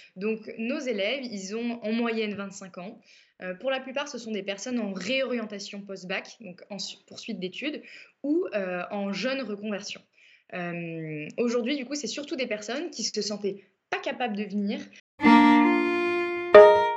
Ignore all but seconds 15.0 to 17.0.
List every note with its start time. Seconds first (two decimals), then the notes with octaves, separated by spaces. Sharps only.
15.20 A#3 D4
15.62 F4
16.54 G#4 A#4 D#5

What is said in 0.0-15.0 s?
Donc nos élèves, ils ont en moyenne 25 ans. pour la plupart, ce sont des personnes en réorientation post-bac, donc en poursuite d'études, ou en jeune reconversion. Aujourd'hui, du coup, c'est surtout des personnes qui se sentaient pas capables de venir,